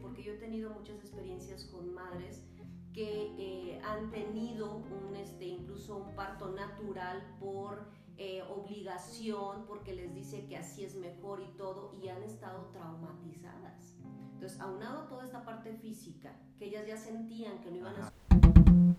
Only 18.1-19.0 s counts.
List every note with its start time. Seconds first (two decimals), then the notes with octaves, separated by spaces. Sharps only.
18.31 F3
18.43 E3
18.56 E3
18.67 F3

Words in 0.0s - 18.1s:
Porque yo he tenido muchas experiencias con madres que eh, han tenido un, este, incluso un parto natural por eh, obligación, porque les dice que así es mejor y todo, y han estado traumatizadas. Entonces, aunado a toda esta parte física, que ellas ya sentían que no iban a